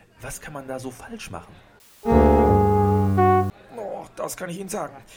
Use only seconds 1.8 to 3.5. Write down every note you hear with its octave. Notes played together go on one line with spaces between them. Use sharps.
D2 A#3 G#4
G2
F#4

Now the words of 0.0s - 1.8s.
was kann man da so falsch machen?